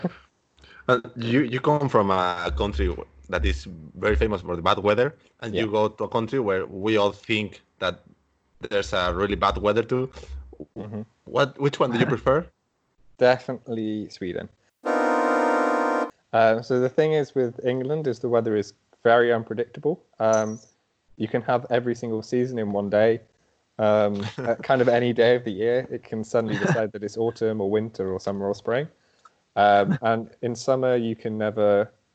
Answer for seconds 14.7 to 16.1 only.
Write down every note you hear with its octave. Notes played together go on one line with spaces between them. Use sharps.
B3 C4 D4 D#4 F4 A#4